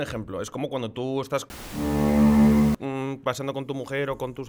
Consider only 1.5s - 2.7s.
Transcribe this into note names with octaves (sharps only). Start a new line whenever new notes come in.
D2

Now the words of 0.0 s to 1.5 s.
ejemplo, es como cuando tú estás